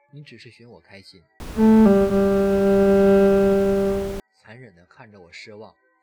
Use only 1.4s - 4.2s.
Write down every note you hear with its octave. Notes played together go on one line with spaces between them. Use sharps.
A3
G3
G3